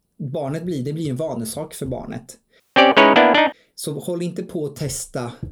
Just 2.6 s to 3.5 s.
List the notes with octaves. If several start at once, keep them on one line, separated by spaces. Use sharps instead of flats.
C4 C#4 G4 D5
G#3 C#4 D#4 E4 B4 C#5
A#3 B3 D4 E4
D4 D#4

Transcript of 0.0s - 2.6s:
barnet blir, det blir en vanesak för barnet.